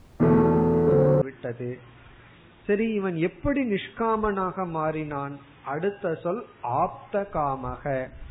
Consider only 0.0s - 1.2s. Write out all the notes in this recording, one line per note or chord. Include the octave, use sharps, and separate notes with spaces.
E2 B2 A3
D3 F#3 C4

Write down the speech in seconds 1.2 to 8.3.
விட்டது. சரி இவன் எப்படி நிஷ்காமனாக மாறினான்? அடுத்த சொல் ஆப்த காமக